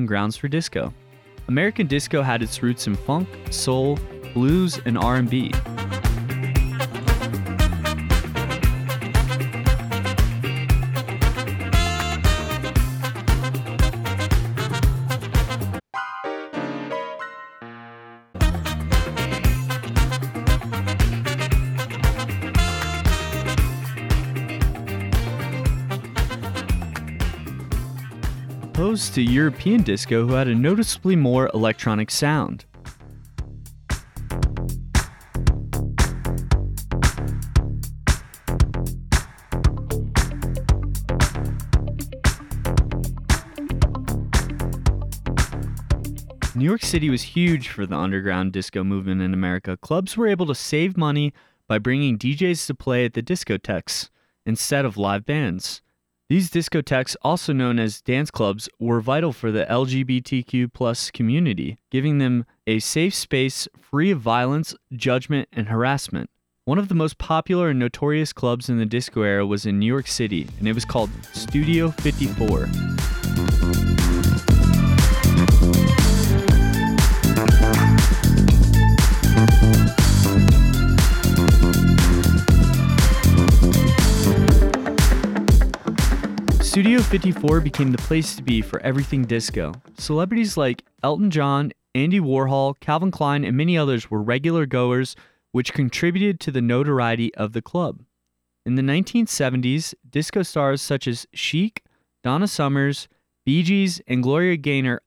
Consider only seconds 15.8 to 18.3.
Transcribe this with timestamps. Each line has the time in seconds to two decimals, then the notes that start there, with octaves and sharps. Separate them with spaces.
15.94 G5 B5 C6 D#6 F6 F#6
16.24 D#4 G4 A#4 C#5
16.53 C#3 F3 A#3 D4 D#4
16.90 A#4 C#5 D#5 B5
17.19 C6 E6 F#6 A#6
17.61 A#2